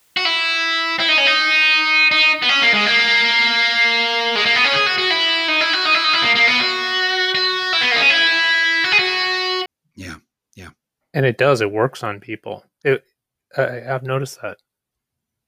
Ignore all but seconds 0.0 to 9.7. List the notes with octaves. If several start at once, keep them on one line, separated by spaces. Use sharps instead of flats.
F#4
E4
E4
D#4
C#4
D#4
D#4
B3
C#4
A#3
G#3
A#3
G#3
A#3
B3
C#4
G#4
F#4
F#4
E4
D#4
E4
F#4
D#4
E4
D#4
E4
A#3
A#3
B3
F#4
F#4
E4
B3
A#3 D#4
C#4
E4
F#4
G#4
F#4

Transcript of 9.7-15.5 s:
Yeah, yeah, and it does. It works on people. It, I, I've noticed that.